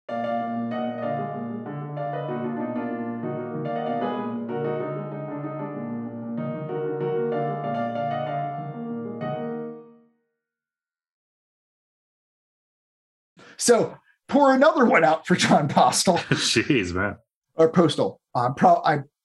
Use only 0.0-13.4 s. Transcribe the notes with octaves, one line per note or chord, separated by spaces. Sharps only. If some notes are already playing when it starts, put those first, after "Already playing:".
A#2 D5 F5
A#2 D5 F5
A#2
A#2
A#2 D#5 F#5
A#2
D#5
D3 D5 F5
G#3
A#2
G#3
D3
D3
D3 D5 F5
D3 B4 D#5
A#2 D#4 F#4
A#2 D4 F4
D4
B2 D#4
A#3 D4 F4
A#2
A#2
D#3 D#4 F#4
A#3
D#3
D5 F5
A#3
D#5 F#5
B2 D5 F5
G#3 G#4 B4
A#2
A#2
D3 F#4 A#4
G#3 D#4 F#4
D3 D#4
G#3
D3 D#4
D3 D4
D3 D#4
G#3 D4
A#2
A#2
A#2
A#2
D#3 D#4
D#3
D3 F#4 A#4
D3
D#3 F#4 A#4
A#3
D3 D5 F5
G#3
A#2 D5 F5
A#2 D5 F5
D3 D5 F5
D3 D#5 F#5
D3 D5 F5
D3
D#3
A#3
A#2
G#3
D#3 D#5 F#5
A#3